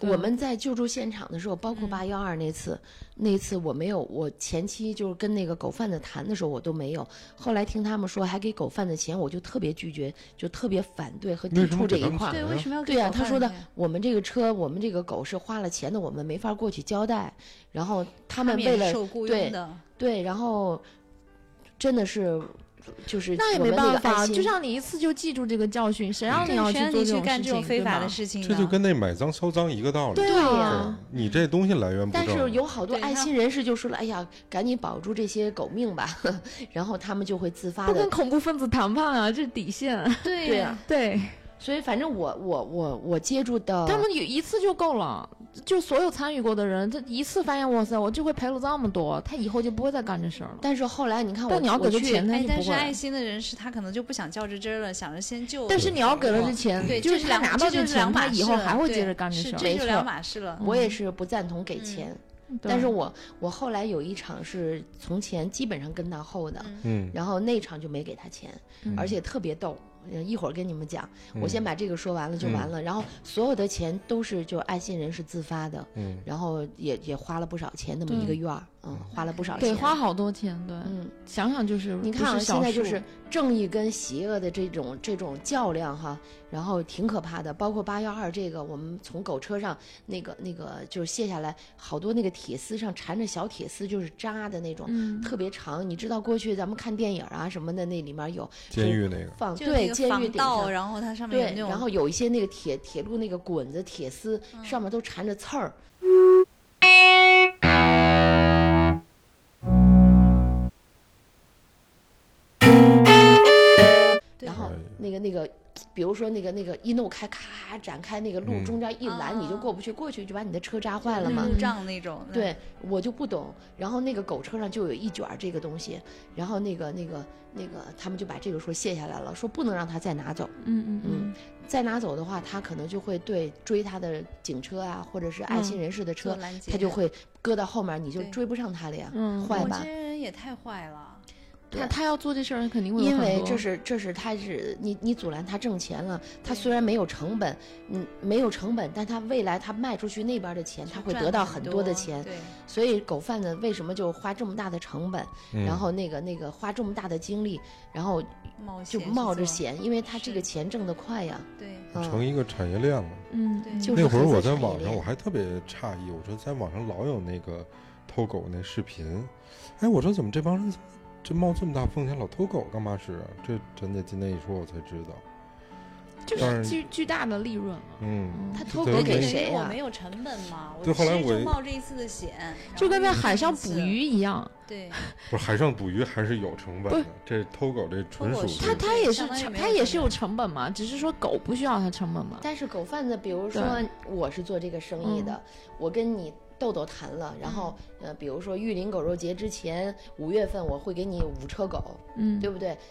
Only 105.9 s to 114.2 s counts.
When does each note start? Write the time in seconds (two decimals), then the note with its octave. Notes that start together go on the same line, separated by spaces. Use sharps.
106.03 F#4
106.83 F#4
107.64 E2
109.64 B1 F#3
112.62 B2 A#3 C4
113.06 G#4 A4
113.45 D5
113.78 A3 G#4 D#5